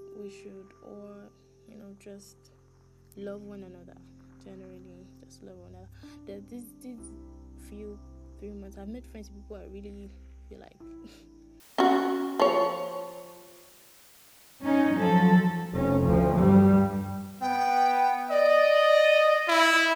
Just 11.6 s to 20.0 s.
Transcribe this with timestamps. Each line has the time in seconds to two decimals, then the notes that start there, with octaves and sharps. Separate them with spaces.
11.78 C#4 F#4
12.39 F3 C#5
14.63 C#4 D#4
14.95 F3 F#3 A4
15.73 F1 C#4
16.06 D2 F3
16.36 G2 G3
17.41 B3 G5
18.30 D5 D#5
19.48 E4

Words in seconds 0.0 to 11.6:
we should all, you know, just love one another generally just love one another. There's this this few three months I've made friends with people I really feel like